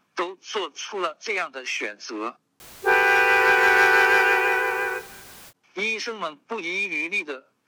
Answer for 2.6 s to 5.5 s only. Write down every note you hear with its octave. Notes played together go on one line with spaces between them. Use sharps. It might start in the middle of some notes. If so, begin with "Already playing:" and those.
F#4 G4 A4 B4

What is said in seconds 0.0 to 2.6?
都做出了这样的选择。